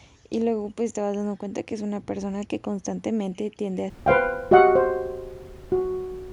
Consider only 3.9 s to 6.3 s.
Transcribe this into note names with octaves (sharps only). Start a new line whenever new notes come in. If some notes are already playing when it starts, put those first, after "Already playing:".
B4 C5 F5 G5
F#4 G4 D#5 F5 F#5
C5
F#4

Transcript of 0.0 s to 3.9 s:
y luego pues te vas dando cuenta que es una persona que constantemente tiende a